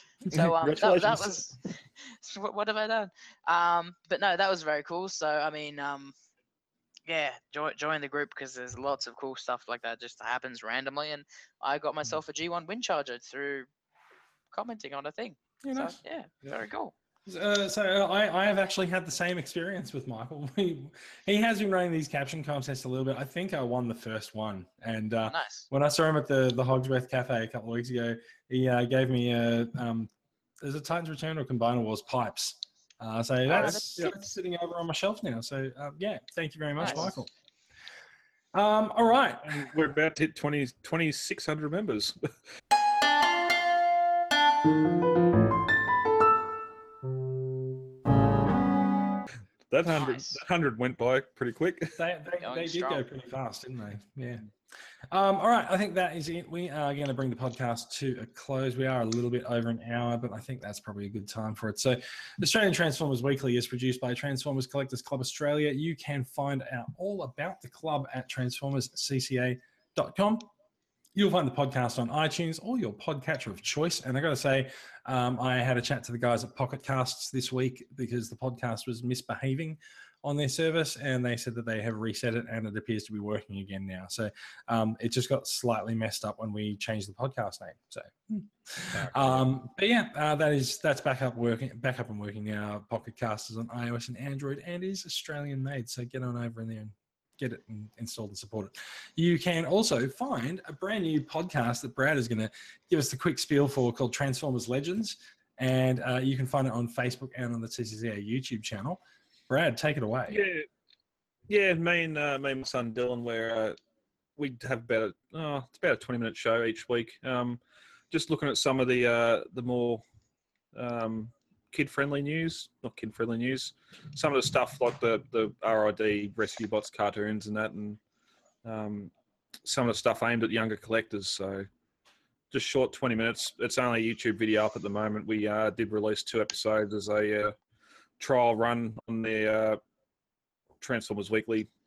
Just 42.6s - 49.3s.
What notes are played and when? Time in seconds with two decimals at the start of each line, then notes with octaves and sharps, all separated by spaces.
42.71 G#5
43.02 D4
43.22 F4
43.50 F4
44.31 D4
44.64 D#3
44.85 F3
45.02 B4
45.15 F3
45.33 A1
45.51 C6
45.68 A6
45.88 B5
46.05 A4
46.20 E6
47.02 C3
48.05 A1 C#3 G3
48.50 B3 C#4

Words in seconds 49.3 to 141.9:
that 100, Nice. that 100 went by pretty quick. they, they, they did go pretty fast, didn't they? Yeah. Um, all right, I think that is it. We are going to bring the podcast to a close. We are a little bit over an hour, but I think that's probably a good time for it. So, Australian Transformers Weekly is produced by Transformers Collectors Club Australia. You can find out all about the club at transformerscca.com. You'll find the podcast on iTunes or your podcatcher of choice. And I got to say, um, I had a chat to the guys at Pocket Casts this week because the podcast was misbehaving on their service, and they said that they have reset it and it appears to be working again now. So um, it just got slightly messed up when we changed the podcast name. So, um, but yeah, uh, that is that's back up working, back up and working now. Pocket Cast is on iOS and Android and is Australian made. So get on over in there and get it installed and support it. You can also find a brand new podcast that Brad is going to give us the quick spiel for called Transformers Legends. And uh, you can find it on Facebook and on the TCCA YouTube channel. Brad, take it away. Yeah, yeah. Me and uh, me and my son Dylan, where uh, we have about a, oh, it's about a twenty minute show each week. Um, just looking at some of the uh, the more um, kid friendly news, not kid friendly news. Some of the stuff like the the RID Rescue Bots cartoons and that, and um, some of the stuff aimed at younger collectors. So. Just short, twenty minutes. It's only a YouTube video up at the moment. We uh, did release two episodes as a uh, trial run on the uh, Transformers Weekly